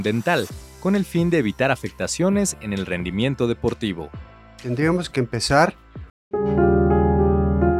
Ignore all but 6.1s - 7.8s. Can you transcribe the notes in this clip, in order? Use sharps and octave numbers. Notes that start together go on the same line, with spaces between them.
D#2 C#3 G3 G#4
F4
G4
G#4
G4
F4